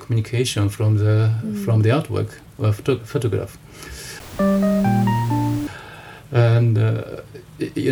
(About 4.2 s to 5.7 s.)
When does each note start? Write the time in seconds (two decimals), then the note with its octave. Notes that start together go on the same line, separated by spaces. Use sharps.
4.39 G3 D5
4.63 D#5
4.84 A#2 G5
5.07 A#5
5.30 D4 A5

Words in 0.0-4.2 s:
communication from the mm. from the artwork or photo- photograph.